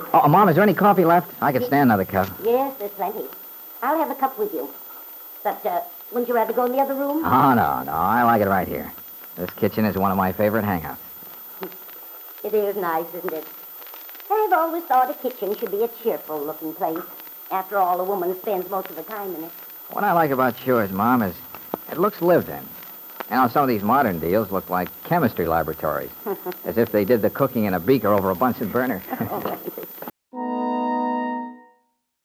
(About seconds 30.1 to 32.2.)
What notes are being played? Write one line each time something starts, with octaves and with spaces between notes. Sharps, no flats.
A3 B3 D#4 A#5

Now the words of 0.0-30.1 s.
Oh, Mom, is there any coffee left? I could stand another cup. Yes, there's plenty. I'll have a cup with you. But, uh, wouldn't you rather go in the other room? Oh, no, no. I like it right here. This kitchen is one of my favorite hangouts. It is nice, isn't it? I've always thought a kitchen should be a cheerful-looking place. After all, a woman spends most of the time in it. What I like about yours, Mom, is it looks lived in. You know, some of these modern deals look like chemistry laboratories, as if they did the cooking in a beaker over a Bunsen burner.